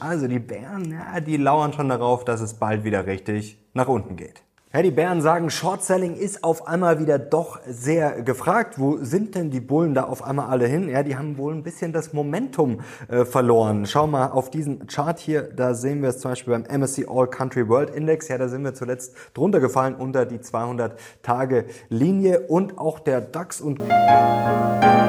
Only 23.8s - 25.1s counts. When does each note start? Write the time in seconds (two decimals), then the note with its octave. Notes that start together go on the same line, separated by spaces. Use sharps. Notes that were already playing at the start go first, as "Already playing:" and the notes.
Already playing: A#2 G#3
23.90 F5
24.08 A#2 G#3 G#5
24.45 A#2 G#3
24.82 A#2 G#3 G5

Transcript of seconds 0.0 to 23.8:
Also die Bären ja, die lauern schon darauf, dass es bald wieder richtig nach unten geht. Ja, die Bären sagen, Short-Selling ist auf einmal wieder doch sehr gefragt. Wo sind denn die Bullen da auf einmal alle hin? Ja, die haben wohl ein bisschen das Momentum äh, verloren. Schau mal auf diesen Chart hier, da sehen wir es zum Beispiel beim MSCI All Country World Index. Ja, da sind wir zuletzt drunter gefallen unter die 200-Tage-Linie und auch der DAX und